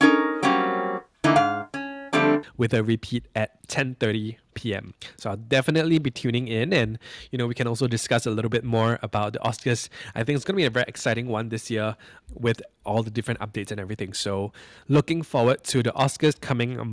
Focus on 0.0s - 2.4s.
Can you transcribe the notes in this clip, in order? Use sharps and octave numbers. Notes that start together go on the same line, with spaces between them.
C#4 D#4 A#4
F#3 G3 A#3 C4 C#4
D3 E3 A3 A#3 D#4 E4
G#2 F5
C#4
D3 F3 G3 A3 C4 D4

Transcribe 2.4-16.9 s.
with a repeat at 10:30 p.m. So I'll definitely be tuning in, and you know we can also discuss a little bit more about the Oscars. I think it's going to be a very exciting one this year with all the different updates and everything. So looking forward to the Oscars coming